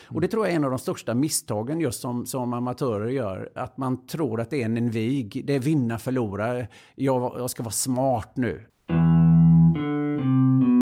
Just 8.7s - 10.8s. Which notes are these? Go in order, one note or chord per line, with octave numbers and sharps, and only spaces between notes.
E2 E3
D3
C3
B2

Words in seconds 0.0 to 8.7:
Och det tror jag är en av de största misstagen just som, som amatörer gör. Att man tror att det är en invig, det är vinna förlora. Jag, jag ska vara smart nu.